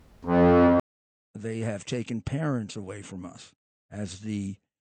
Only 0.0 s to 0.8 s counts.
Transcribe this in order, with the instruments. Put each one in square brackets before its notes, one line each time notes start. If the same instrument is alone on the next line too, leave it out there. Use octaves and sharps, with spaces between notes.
[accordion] F2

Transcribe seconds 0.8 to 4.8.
They have taken parents away from us as the